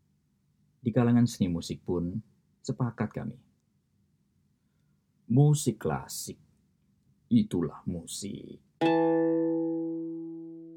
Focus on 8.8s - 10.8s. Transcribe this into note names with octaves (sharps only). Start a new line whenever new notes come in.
E3 A5